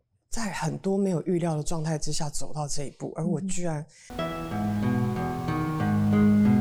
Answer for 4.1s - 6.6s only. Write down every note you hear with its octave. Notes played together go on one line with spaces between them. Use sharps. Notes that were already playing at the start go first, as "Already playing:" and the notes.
Already playing: B3
E3 E5
G#2
B2
E2
D#3
G#2
G#3
B2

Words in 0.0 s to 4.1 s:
在很多没有预料的状态之下走到这一步，而我居然